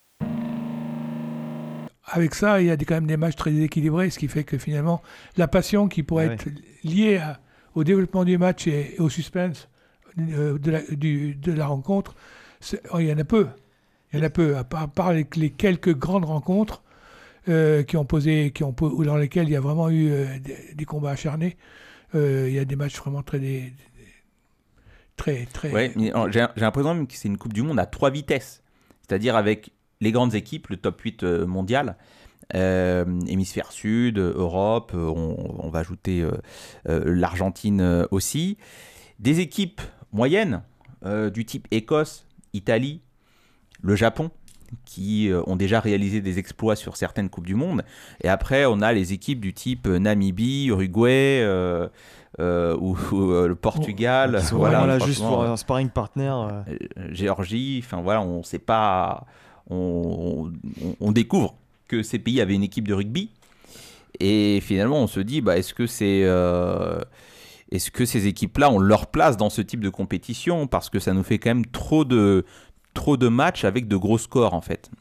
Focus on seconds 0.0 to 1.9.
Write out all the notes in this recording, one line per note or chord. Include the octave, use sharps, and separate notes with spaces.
D#3 G#3 A#3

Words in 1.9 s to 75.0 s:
avec ça, il y a des- quand même des matchs très équilibrés, ce qui fait que finalement, la passion qui pourrait Ouais. être liée à- au développement du match et, et au suspense euh, de, la, du- de la rencontre, oh, il y en a peu. Il y en a peu, à part, à part les, les quelques grandes rencontres euh, qui ont posé, qui ont, ou dans lesquelles il y a vraiment eu des, des combats acharnés. Il y a des matchs vraiment très, des- très, très. Ouais, j'ai j'ai l'impression même que c'est une Coupe du Monde à trois vitesses. C'est-à-dire avec les grandes équipes, le top 8 euh, mondial, euh, hémisphère sud, Europe, euh, on, va ajouter l'Argentine aussi. Des équipes moyennes, du type Écosse, Italie, le Japon, qui ont déjà réalisé des exploits sur certaines Coupes du Monde. Et après, on a les équipes du type Namibie, Uruguay, euh, ou, ou, euh, le Portugal. Ils sont Voilà, là juste pour un sparring partner. euh. Géorgie, enfin voilà, on sait pas, on, on- on découvre que ces pays avaient une équipe de rugby et finalement on se dit, bah, est-ce que c'est, euh, est-ce que ces équipes-là ont leur place dans ce type de compétition? Parce que ça nous fait quand même trop de, trop de matchs avec de gros scores en fait.